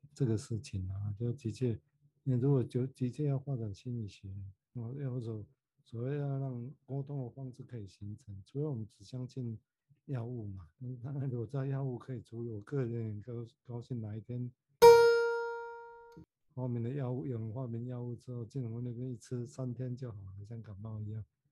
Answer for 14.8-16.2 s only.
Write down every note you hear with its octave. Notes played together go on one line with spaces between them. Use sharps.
A#4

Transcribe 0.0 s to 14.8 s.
这个事情啊，就的确，你如果就的确要发展心理学，啊，要说所谓要让沟通的方式可以形成，除非我们只相信药物嘛，那当然如果这药物可以处理，我个人很高高兴哪一天。